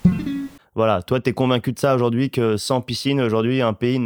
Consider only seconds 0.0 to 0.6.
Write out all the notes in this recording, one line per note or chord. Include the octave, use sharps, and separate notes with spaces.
F3
A3
D4
C#4